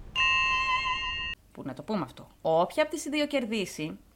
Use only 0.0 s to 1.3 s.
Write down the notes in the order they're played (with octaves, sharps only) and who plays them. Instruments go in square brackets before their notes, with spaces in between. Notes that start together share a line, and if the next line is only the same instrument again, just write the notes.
[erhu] C6 [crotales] A#6 E7 F7